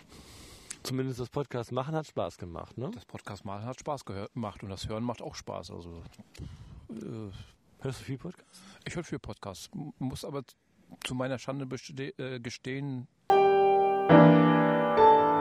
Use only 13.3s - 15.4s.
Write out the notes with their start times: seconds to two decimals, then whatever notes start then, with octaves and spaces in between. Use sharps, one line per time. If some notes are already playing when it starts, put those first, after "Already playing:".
Already playing: G3 G4 G5
14.09 E3 A#3 D4
14.97 A4 A5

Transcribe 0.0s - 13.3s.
Zumindest das Podcast machen hat Spaß gemacht, ne? Das Podcast machen hat Spaß gehört, gemacht und das Hören macht auch Spaß. Also äh, Hörst du viel Podcast? ich höre viel Podcasts, m- muss aber zu meiner Schande äh, gestehen,